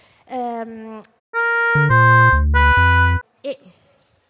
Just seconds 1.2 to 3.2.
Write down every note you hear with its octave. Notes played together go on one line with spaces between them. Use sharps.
A#4
D3
A#2 C5
D2
B4
F2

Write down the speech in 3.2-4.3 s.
e